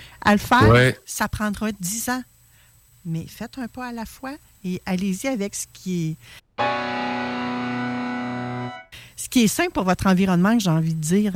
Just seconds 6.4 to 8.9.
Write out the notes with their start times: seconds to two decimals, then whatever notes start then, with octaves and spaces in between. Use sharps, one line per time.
6.59 B2 C#4 D5 E5 F#5 G#5 B5 C#6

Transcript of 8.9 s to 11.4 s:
ce qui est sain pour votre environnement, que j'ai envie de dire.